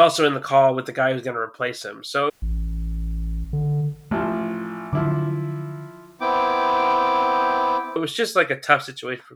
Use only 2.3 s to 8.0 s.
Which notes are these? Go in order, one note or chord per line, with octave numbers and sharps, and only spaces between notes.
A1
D3
A1 F3 A3
D3 F3 F#3 E4 D6
B3 C4 E4 G5 D6